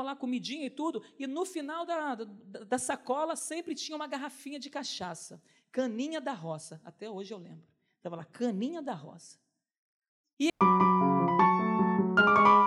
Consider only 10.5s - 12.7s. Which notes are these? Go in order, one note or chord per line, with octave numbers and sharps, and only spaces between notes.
F#3 B5 D6
F#3 B5 D6
C#3
F3
B5
F#3 A5 C#6
A3
F#3
F#3
G#3 F6
D6
G#3 C#6
B5 D6